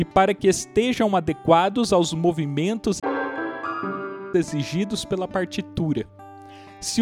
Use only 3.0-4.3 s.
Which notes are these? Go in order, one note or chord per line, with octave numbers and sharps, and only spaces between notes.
C#4 G4 A4 A#4 C5 C#5
E4 G#6
D6 D#6 F6
G3